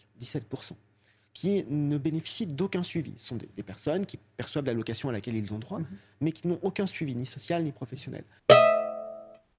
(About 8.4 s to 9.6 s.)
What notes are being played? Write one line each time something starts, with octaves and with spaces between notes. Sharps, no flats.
D#5 E5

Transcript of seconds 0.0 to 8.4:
17% qui ne bénéficient d'aucun suivi. Ce sont des, personnes qui perçoivent l'allocation à laquelle ils ont droit, mhm. mais qui n'ont aucun suivi, ni social ni professionnel.